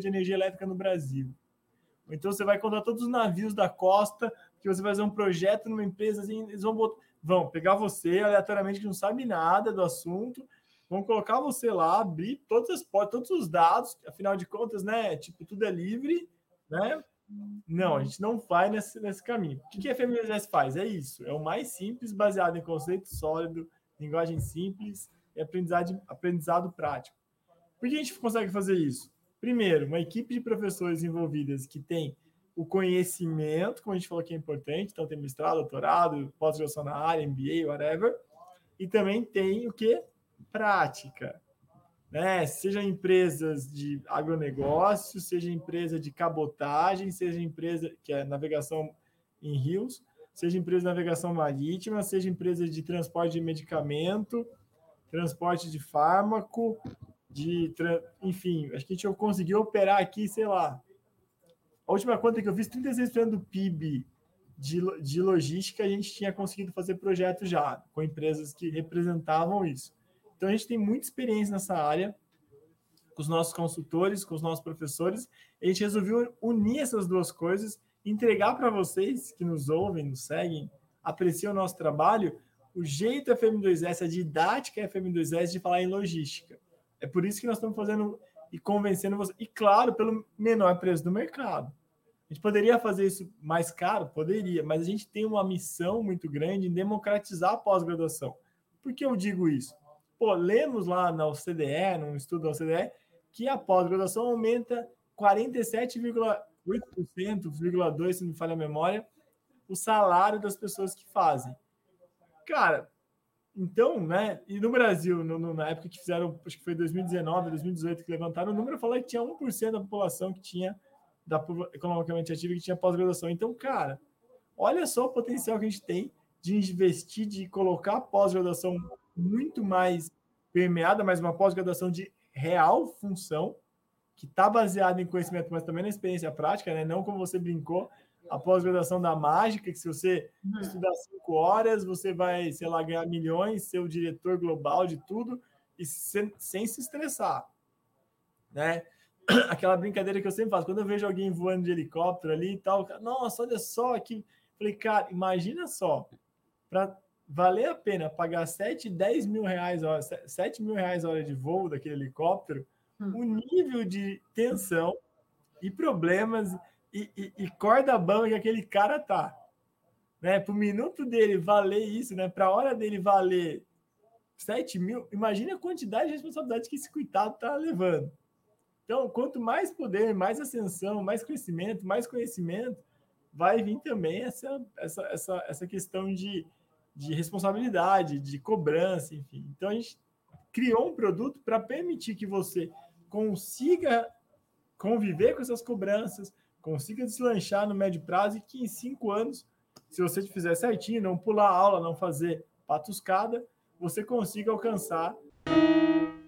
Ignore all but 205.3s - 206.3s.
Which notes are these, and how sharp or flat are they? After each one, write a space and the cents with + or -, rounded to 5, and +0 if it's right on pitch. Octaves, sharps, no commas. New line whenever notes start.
E3 +0 D#4 +15